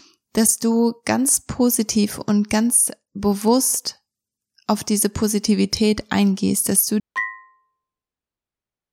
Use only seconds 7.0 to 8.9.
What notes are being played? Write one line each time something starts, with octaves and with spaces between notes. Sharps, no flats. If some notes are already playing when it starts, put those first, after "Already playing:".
C6 A#6 B6